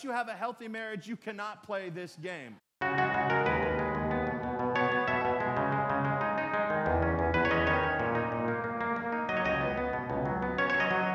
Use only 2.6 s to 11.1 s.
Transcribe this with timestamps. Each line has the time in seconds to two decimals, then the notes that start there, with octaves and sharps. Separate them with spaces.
2.81 C#3 F#4
2.98 G#3 F#4
3.14 C#3 F#4
3.30 G#3 A#4
3.46 D#2 B4
3.63 D#2
3.79 G#3
3.95 D#2
4.11 B3
4.27 B2
4.43 B2
4.59 B2
4.75 B3 C#5
4.92 B3
5.08 B2 E5
5.25 B2
5.40 G#3
5.57 C#3
5.72 G#3
5.90 C#3
6.05 G#3
6.21 D#4
6.38 D#4
6.54 G#3
6.70 D#3
6.86 E2
7.02 C#4
7.19 E2
7.34 E2 B4
7.45 C#5
7.51 C#4 D#5
7.67 D#3 C#5
7.83 C#4
8.00 A#2
8.15 D#4
8.32 A#2
8.48 A#3
8.64 A#3
8.81 A#3
8.96 A#3
9.12 D#4
9.29 F#3 D#5
9.37 C#5
9.45 C#2 D#5
9.61 B3
9.77 B3
9.93 B2
10.10 C#2
10.25 F#3
10.42 B3
10.58 C#4 C#5
10.70 F#3 C#5
10.80 D#5
10.91 F#3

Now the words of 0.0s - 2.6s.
you have a healthy marriage, you cannot play this game,